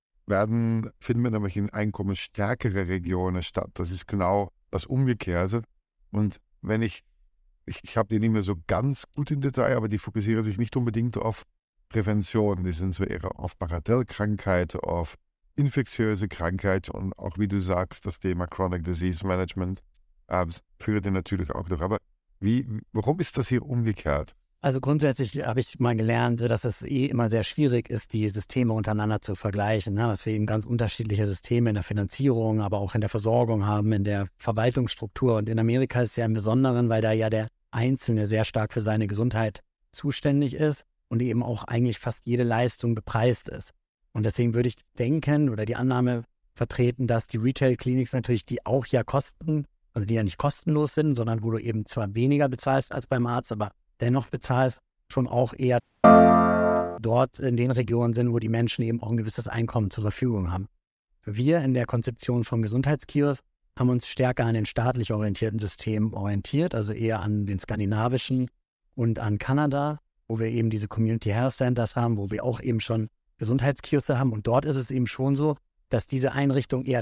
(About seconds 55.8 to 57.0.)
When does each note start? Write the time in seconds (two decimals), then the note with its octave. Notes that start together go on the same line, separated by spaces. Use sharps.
56.04 F2 A3 D#5 F5 D6